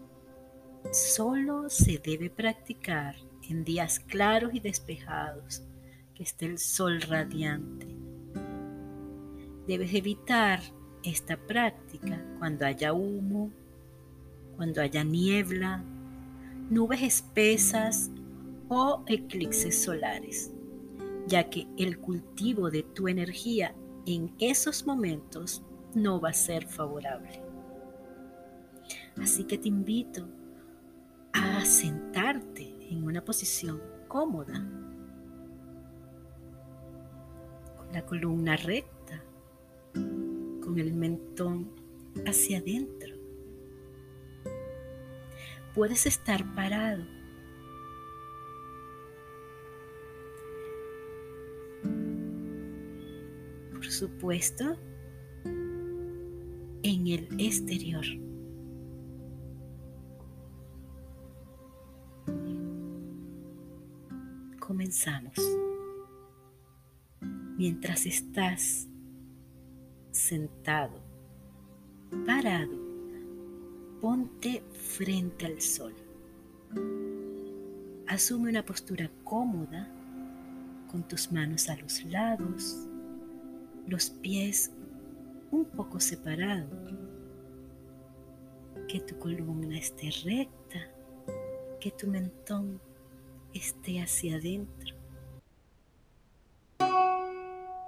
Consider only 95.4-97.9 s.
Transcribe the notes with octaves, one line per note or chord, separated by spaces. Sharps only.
F#4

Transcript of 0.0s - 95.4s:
solo se debe practicar en días claros y despejados, que esté el sol radiante. Debes evitar esta práctica cuando haya humo, cuando haya niebla, nubes espesas o eclipses solares, ya que el cultivo de tu energía en esos momentos no va a ser favorable. Así que te invito a sentarte en una posición cómoda, con la columna recta, con el mentón hacia adentro puedes estar parado. Por supuesto, en el exterior. comenzamos. Mientras estás sentado, parado, ponte frente al sol. Asume una postura cómoda con tus manos a los lados, los pies un poco separados, que tu columna esté recta, que tu mentón esté hacia adentro,